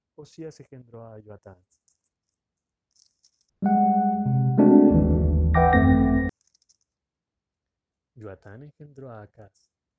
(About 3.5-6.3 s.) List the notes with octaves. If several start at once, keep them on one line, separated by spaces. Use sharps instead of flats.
G3 G#3 F#5
C3
G#3 A3 C4 D4 F#4
G1 D#2 E3
B4 E5 F#5 G5 D6 A#6
G#1 F#2 A3 C4 A#6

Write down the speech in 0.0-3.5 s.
Osías engendró a Joatán.